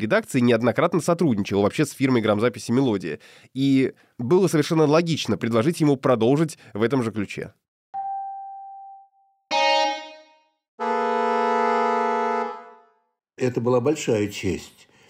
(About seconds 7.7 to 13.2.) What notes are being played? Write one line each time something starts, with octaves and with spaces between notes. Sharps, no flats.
G5
D#4 C#5 G#5 A#5
A#3 G#4 A4 B4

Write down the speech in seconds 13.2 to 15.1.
Это была большая честь